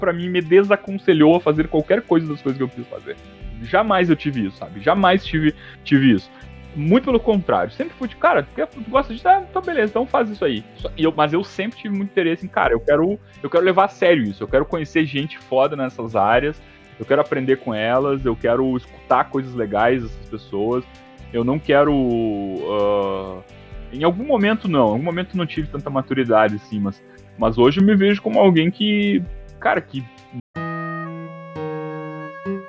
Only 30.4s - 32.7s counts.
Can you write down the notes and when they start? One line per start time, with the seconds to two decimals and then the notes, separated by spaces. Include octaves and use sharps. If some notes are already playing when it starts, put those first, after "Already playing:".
30.56 E3 D#5
31.06 C#5
31.56 D#3
32.45 G3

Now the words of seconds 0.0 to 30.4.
para mim e me desaconselhou a fazer qualquer coisa das coisas que eu quis fazer. Jamais eu tive isso, sabe? Jamais tive, tive isso. Muito pelo contrário, sempre fui de, cara, tu gosta de, ah, então beleza, então faz isso aí. E eu, mas eu sempre tive muito interesse em, cara, eu quero, eu quero levar a sério isso, eu quero conhecer gente foda nessas áreas, eu quero aprender com elas, eu quero escutar coisas legais dessas pessoas. Eu não quero. Uh, em algum momento não, em algum momento não tive tanta maturidade assim, mas, mas hoje eu me vejo como alguém que, cara, que